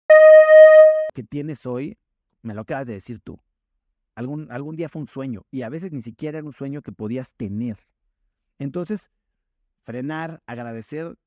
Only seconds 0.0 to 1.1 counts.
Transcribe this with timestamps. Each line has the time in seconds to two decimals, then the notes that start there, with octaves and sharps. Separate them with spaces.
0.10 D#5